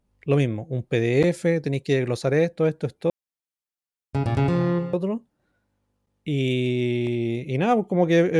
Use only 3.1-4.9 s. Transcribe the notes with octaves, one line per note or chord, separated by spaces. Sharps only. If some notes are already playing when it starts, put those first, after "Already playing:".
C#3
A#2
C#3
F3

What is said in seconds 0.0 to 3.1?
lo mismo, un PDF, tenéis que glosar esto, esto, esto,